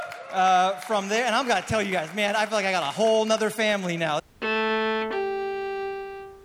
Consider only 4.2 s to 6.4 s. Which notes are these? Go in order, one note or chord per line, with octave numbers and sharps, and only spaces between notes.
A3
G4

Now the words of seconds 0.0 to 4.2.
uh, from there. And I'm going to tell you guys, man, I feel like I got a whole nother family now.